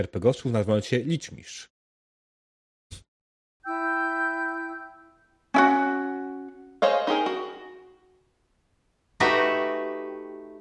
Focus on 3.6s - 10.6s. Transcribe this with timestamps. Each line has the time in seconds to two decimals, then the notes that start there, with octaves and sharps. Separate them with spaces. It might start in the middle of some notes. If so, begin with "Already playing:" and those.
3.65 E4 G5 E6 G6
5.54 C#4 E4 F#4
6.82 G#4 C5 C#5 D#5 F5
7.07 D#4 G4 G#4 A#4
7.26 F#4
9.20 A3 D#4 F#4 G4 B4 E5